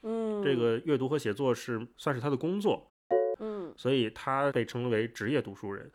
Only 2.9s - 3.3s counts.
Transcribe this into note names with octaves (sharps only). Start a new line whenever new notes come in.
F#4 A4 C#5 F5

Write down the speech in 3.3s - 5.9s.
嗯，所以他被称为职业读书人。